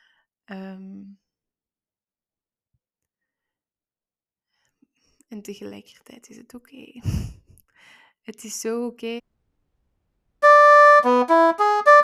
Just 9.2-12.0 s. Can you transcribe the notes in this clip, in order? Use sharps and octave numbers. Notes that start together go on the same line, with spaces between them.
D5
B3
E4
G#4
D5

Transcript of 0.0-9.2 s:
Um, en tegelijkertijd is het oké. Het is zo oké.